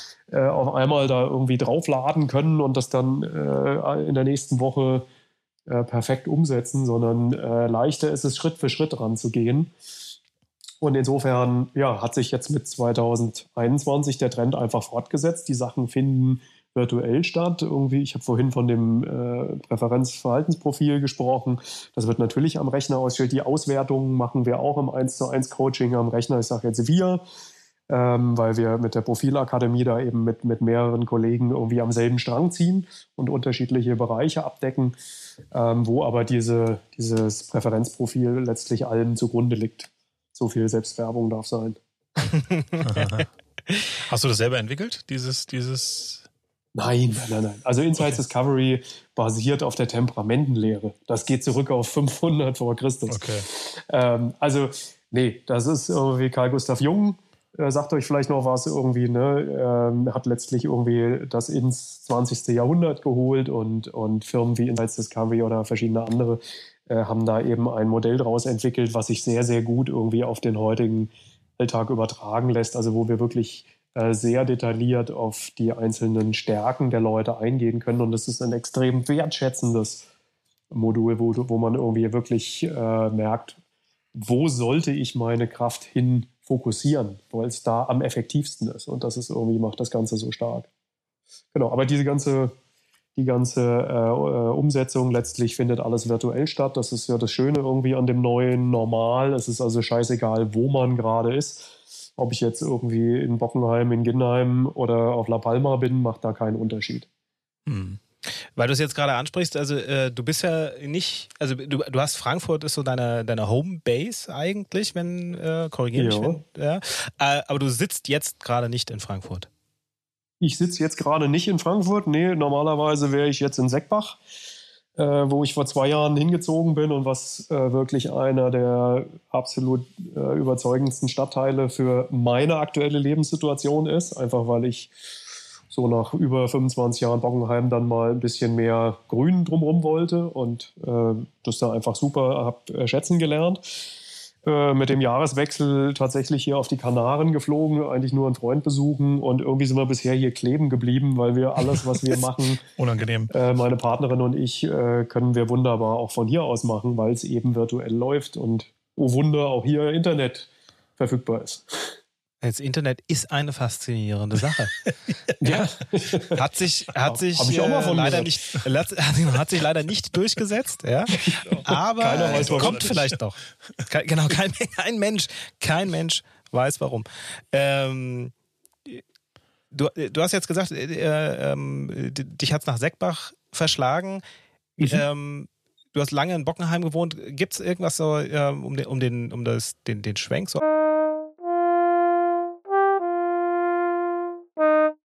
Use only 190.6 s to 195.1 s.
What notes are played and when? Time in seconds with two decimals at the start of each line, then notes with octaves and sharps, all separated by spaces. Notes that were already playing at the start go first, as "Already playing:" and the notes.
Already playing: D#4
191.41 F4
192.68 G4
193.00 F4
194.59 D#4